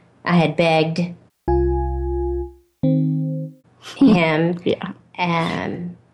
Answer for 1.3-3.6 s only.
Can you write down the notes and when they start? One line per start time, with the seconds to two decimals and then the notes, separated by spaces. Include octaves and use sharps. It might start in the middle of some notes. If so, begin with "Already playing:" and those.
1.48 C2 F4 G#5
2.83 D#3 C4